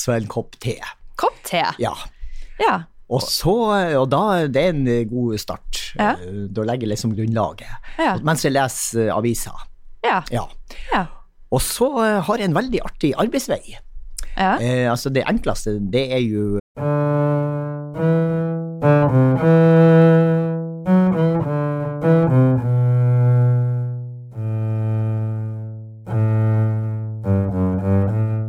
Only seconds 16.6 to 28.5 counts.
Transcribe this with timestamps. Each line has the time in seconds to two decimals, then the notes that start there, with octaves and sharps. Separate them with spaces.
16.79 D3
17.96 E3
18.82 D3
19.11 C3
19.40 E3
20.86 F#3
21.14 E3
21.44 D3
22.02 E3
22.31 C3
22.60 B2
24.34 A2
26.08 A2
27.24 G2
27.52 F#2
27.82 G2
28.11 A2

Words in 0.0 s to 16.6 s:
så en kopp te. Kopp te? Ja. ja. Og, så, og da det er en god start. Ja. Da legger jeg liksom grunnlaget. Ja. Mens jeg leser aviser. Ja. ja. ja. Og så har jeg en veldig artig arbeidsvei. Ja. Eh, altså Det enkleste det er jo